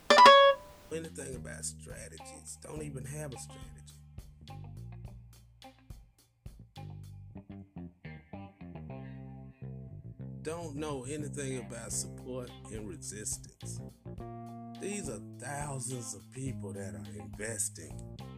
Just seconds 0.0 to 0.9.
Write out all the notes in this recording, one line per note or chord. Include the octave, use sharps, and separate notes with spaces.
D5
B5
C#5